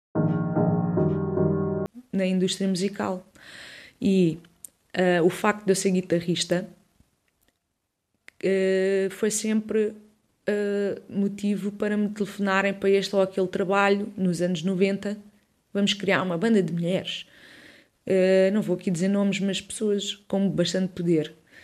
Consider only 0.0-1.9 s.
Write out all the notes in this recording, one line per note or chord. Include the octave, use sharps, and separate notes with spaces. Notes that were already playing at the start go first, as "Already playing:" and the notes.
A#1 G#2 D#3
A#1 G#2 D#3
F#2 D#3 G3
F#2 D#3 G3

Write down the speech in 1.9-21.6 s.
na indústria musical. E uh, o facto de eu ser guitarrista uh, foi sempre uh, motivo para me telefonarem para este ou aquele trabalho nos anos 90. Vamos criar uma banda de mulheres eh, não vou aqui dizer nomes, mas pessoas com bastante poder